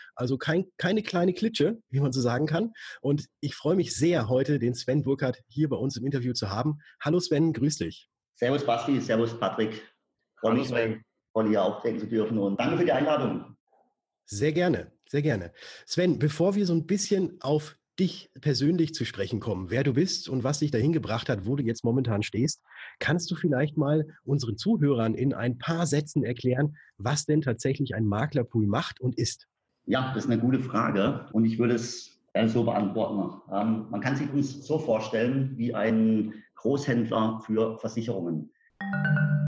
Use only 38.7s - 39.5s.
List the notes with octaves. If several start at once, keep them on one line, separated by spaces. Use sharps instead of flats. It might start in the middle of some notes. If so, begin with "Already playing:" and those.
G3
D3
D#3
D3